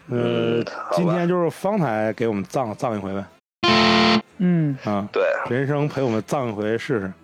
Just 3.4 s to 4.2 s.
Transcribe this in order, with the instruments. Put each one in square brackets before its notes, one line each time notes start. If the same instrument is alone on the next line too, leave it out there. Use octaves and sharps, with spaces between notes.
[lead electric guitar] A3 F4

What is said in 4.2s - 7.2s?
嗯，啊，对，人生陪我们葬一回试试。